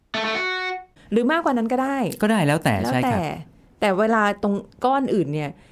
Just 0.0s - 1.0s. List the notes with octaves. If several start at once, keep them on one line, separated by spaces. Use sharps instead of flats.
A3
A3
F#4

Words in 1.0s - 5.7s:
หรือมากกว่านั้นก็ได้ ก็ได้แล้วแต่แล้วใช่คแต่รับ แต่เวลาตรงก้อนอื่นเนี่ย